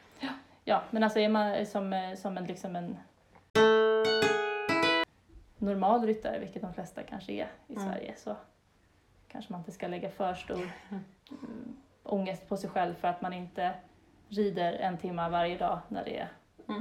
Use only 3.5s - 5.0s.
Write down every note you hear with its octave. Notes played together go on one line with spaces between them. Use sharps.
A3
F#5
G#4
E4
B4